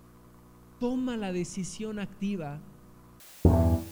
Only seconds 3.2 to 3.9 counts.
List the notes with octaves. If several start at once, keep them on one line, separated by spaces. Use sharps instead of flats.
E2 G2 E3